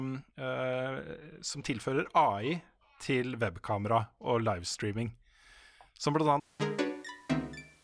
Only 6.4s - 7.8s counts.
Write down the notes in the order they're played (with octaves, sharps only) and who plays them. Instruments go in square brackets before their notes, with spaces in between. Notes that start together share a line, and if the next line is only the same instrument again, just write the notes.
[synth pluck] D3 G#3 G#4 A#4
D4 F#4 B4 C#5
B5 A6 A#6
C#2 D#3 B3 C4 E5
A6 D7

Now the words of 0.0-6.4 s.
eh, som tilfører AI til webkamera og livestreaming. Som bl.a.